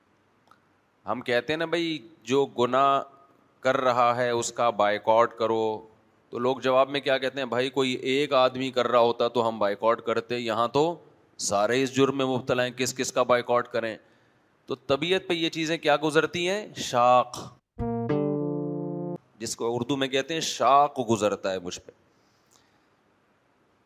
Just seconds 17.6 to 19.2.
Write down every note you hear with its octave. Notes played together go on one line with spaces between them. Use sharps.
A#2 A#3
D3 G3
F3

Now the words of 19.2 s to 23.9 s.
جس کو اردو میں کہتے ہیں شاخ گزرتا ہے مجھ پہ